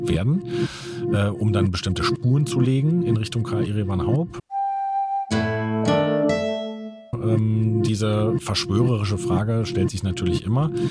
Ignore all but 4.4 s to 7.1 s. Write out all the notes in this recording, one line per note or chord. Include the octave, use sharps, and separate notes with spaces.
G5
A2 A3 E4 F#5
D#3 D4
E5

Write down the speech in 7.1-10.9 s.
Ähm, diese verschwörerische Frage stellt sich natürlich immer.